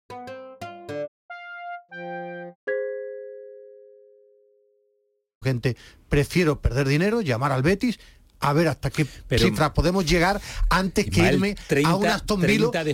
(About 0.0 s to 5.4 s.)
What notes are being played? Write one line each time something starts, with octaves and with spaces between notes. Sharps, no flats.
B3
C4
F4
D3
F5
F3 G5
G#4 C5 G#6 B6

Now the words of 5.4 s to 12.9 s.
gente, prefiero perder dinero, llamar al Betis, a ver hasta qué cifra podemos llegar antes que irme a un Aston Villa de